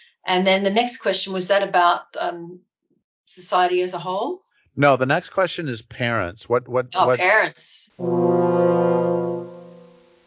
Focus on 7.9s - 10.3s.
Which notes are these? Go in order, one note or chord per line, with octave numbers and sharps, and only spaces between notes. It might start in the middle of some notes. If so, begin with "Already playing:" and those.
B2 F3